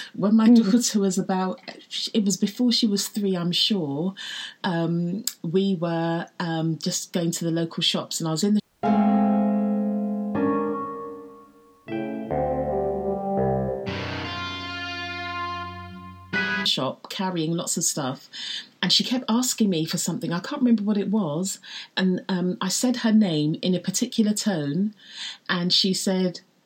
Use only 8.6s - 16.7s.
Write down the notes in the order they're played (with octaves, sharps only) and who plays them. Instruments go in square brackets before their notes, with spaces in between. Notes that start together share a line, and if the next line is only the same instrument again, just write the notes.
[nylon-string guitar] G#3 A3 C4 [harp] F5 G#5
[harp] C#4 D4 A#4
[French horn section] A2 C#3 [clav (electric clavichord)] E5 G5
[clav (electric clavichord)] D2 [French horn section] C4
[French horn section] G3
G3
[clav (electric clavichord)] C2
[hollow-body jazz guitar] F#2 [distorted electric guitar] B2 D#3
[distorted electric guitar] F4
[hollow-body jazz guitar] G3 [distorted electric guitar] E4 G#4 [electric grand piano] F#6 B6 D#7